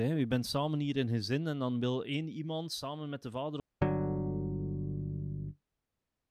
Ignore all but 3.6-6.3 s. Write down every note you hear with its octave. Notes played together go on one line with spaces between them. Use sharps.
G1 D3 F#3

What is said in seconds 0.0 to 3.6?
Hè. Je bent samen hier in gezin en dan wil één iemand samen met de vader